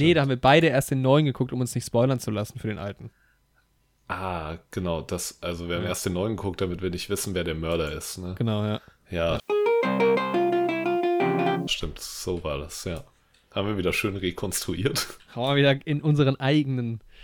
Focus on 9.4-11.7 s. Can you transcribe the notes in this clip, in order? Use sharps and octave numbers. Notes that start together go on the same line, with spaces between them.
G#4
A#4
C2 A#2 G3 C4 C5
A#4
C5
F4
F4
E4
F4
F4
E2 C#3 F3 C4 G4
F4
G4